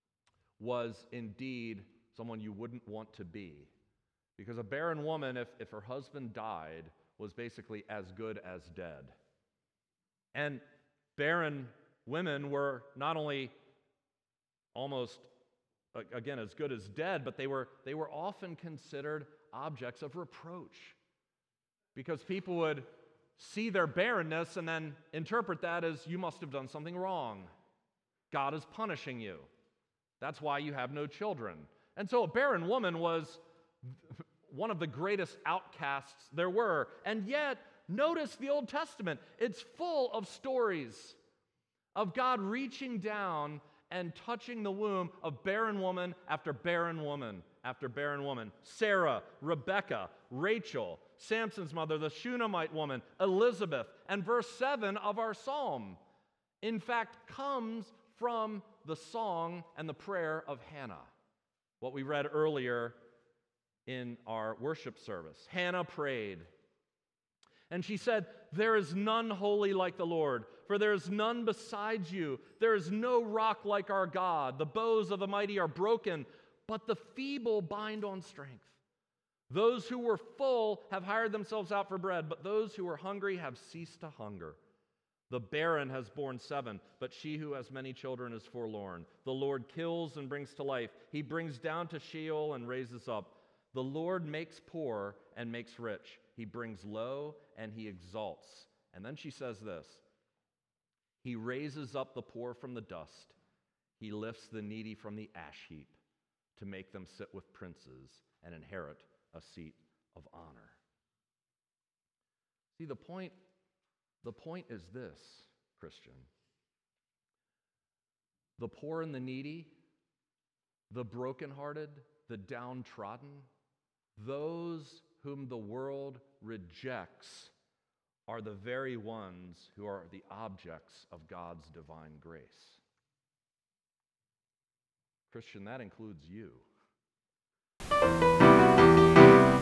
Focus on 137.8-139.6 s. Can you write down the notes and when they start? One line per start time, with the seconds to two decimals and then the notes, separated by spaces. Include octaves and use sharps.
137.91 D5
138.02 E2 C5
138.22 B4
138.40 C3 G3 B3 E4 G4
138.59 F#4
138.78 E2 G4
138.97 G4
139.16 C3 G3 B3 E4 G4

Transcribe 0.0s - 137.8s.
was indeed someone you wouldn't want to be. Because a barren woman, if, if her husband died, was basically as good as dead. And barren women were not only almost again, as good as dead, but they were, they were often considered objects of reproach because people would see their barrenness and then interpret that as you must have done something wrong. God is punishing you. That's why you have no children. And so a barren woman was one of the greatest outcasts there were. And yet, notice the Old Testament, it's full of stories of God reaching down and touching the womb of barren woman after barren woman after barren woman Sarah, Rebecca, Rachel, Samson's mother, the Shunammite woman, Elizabeth, and verse 7 of our psalm, in fact, comes from the song and the prayer of Hannah, what we read earlier in our worship service. Hannah prayed. And she said, There is none holy like the Lord, for there is none besides you. There is no rock like our God. The bows of the mighty are broken, but the feeble bind on strength. Those who were full have hired themselves out for bread, but those who were hungry have ceased to hunger. The barren has borne seven, but she who has many children is forlorn. The Lord kills and brings to life. He brings down to Sheol and raises up. The Lord makes poor and makes rich. He brings low and he exalts. And then she says this He raises up the poor from the dust, he lifts the needy from the ash heap to make them sit with princes and inherit a seat of honor. See, the point, the point is this, Christian. The poor and the needy, the brokenhearted, the downtrodden, those whom the world rejects are the very ones who are the objects of God's divine grace. Christian, that includes you.